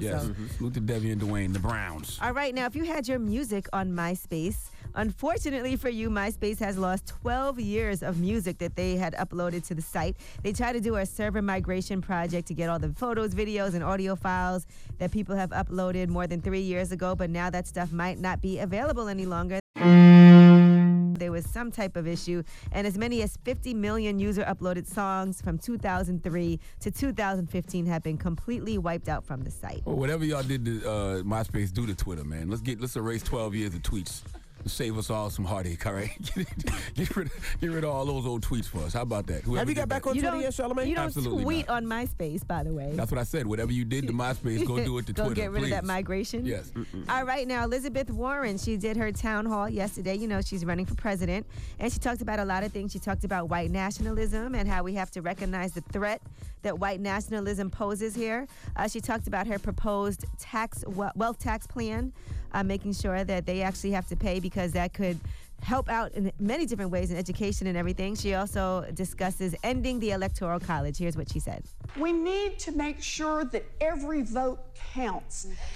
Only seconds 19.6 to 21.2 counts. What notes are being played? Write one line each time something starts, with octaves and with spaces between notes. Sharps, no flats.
F3